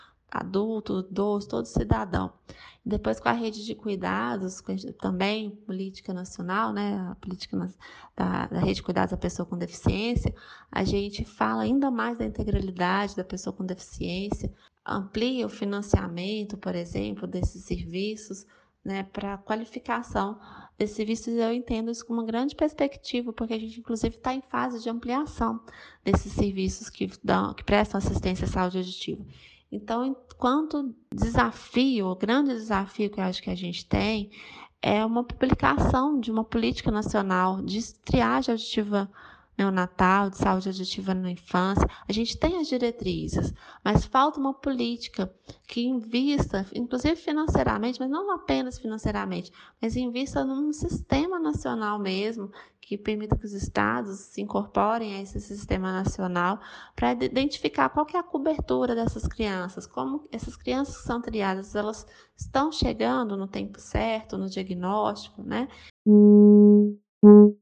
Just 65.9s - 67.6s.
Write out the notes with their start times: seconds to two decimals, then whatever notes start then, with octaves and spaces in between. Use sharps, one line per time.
66.07 G#3
67.23 G#3